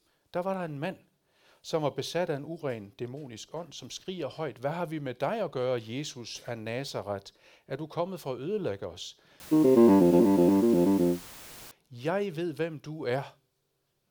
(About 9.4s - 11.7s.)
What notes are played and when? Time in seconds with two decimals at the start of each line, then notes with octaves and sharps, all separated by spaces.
9.52 D#3
9.64 C3
9.76 A#2
9.88 G2
10.00 F2
10.12 F2
10.20 A#2
10.25 G2
10.37 F2
10.49 G2
10.62 A#2
10.73 F2
10.86 G2
10.98 F2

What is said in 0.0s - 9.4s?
der var der en mand, som var besat af en uren dæmonisk ånd, som skriger højt, hvad har vi med dig at gøre, Jesus af Nazareth? Er du kommet for at ødelægge os?